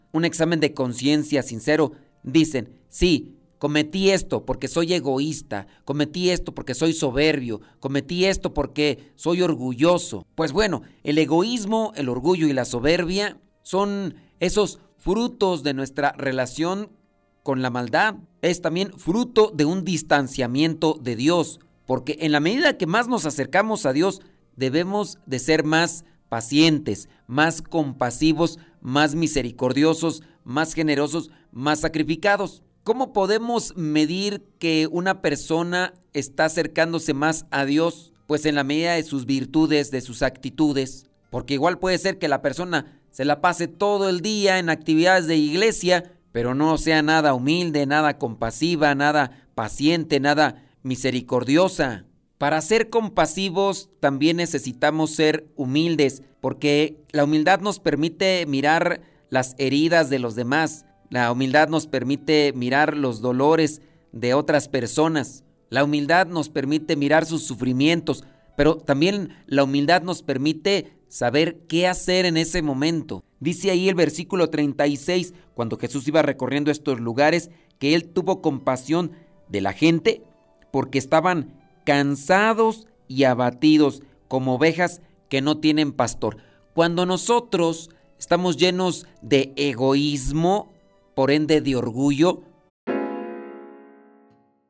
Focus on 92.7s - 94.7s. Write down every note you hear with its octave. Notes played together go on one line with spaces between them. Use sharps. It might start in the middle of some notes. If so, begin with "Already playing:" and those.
G#3 A3 B3 C#4 F4 C#5